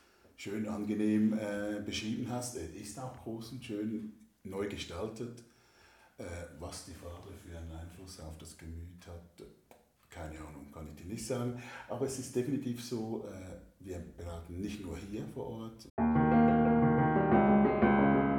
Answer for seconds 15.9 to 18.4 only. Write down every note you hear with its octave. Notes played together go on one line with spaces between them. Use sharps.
D#2
D#3
A#3
A#3
A#3
D#3
D#3
G3
C#2
G#3
G#3
C#2
C#3
G#3